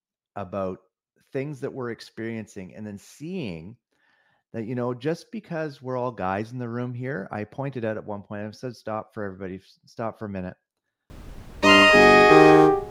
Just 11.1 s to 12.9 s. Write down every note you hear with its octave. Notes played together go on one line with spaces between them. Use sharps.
G2 D#5 A#5 C6 F6
G1 F#4 G#4
D#3 G4